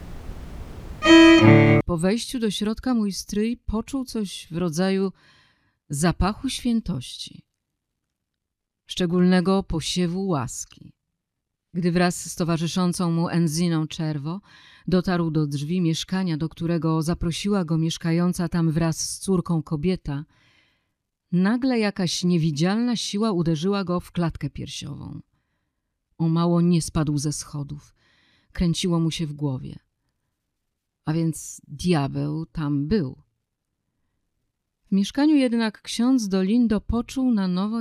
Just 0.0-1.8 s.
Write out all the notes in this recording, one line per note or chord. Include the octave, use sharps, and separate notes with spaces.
E4 D#5
A2 D3